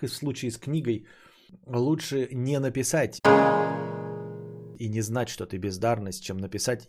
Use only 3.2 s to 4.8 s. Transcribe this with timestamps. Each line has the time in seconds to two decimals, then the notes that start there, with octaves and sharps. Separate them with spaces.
3.25 A#2 C#3 E3 G#3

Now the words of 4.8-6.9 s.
и не знать, что ты бездарность, чем написать